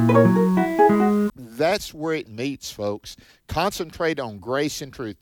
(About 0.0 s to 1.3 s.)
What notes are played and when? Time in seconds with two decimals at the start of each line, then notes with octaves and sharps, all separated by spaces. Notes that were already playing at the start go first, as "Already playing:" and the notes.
Already playing: A#2 E4
0.09 B4
0.14 A#4 C#5
0.25 F#3
0.36 A#4
0.57 E4 F#4
0.79 G#4
0.89 G#3
1.00 F#4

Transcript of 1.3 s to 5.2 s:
That's where it meets, folks. Concentrate on grace and truth.